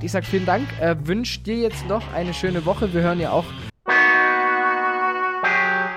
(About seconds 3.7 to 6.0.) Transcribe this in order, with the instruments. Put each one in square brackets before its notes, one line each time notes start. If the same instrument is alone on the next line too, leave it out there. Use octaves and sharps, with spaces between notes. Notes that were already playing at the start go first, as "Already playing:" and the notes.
[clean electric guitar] A#3 B3 D#4 [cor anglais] F#4
[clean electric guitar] F#3 G4 G#4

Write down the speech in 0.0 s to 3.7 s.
ich sag vielen Dank. Äh, Wünsch dir jetzt noch eine schöne Woche. Wir hören ja auch